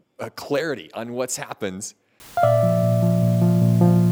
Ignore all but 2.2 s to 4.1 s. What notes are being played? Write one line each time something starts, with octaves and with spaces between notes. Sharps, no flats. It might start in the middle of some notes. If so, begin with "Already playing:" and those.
F5
A#2 D5 E5
F3
A#2
F3
A#2
F3
A#2
F3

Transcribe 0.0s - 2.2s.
a clarity on what's happened.